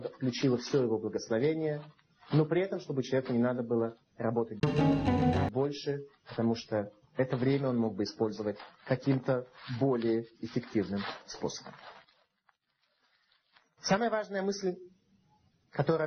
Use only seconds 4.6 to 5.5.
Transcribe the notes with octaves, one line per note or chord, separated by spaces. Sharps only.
D3 C4
F#1 D#3 C4 C#4
G1
F#1 F#2 B3
D#3 F3 B3
F#1 F#2 A2 C#3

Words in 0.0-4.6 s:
включило все его благословение, но при этом, чтобы человеку не надо было работать